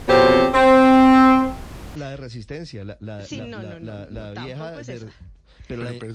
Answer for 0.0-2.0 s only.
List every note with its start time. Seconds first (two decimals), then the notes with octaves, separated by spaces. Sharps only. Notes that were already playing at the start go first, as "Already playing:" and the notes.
0.08 F2 B2 C4 G4 C5 C#5
0.54 C4